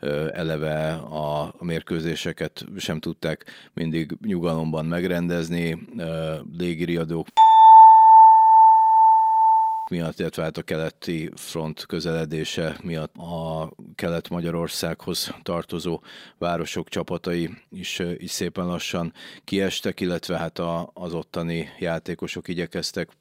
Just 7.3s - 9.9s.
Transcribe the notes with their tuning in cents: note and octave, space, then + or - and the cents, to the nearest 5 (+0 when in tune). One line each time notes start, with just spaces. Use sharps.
A5 +10